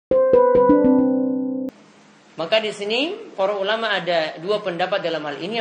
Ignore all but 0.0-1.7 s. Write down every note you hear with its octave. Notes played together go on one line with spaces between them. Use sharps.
C5
B4
D3 G3 C4 B4
D4
C4
D4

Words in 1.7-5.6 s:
Maka di sini para ulama ada dua pendapat dalam hal ini.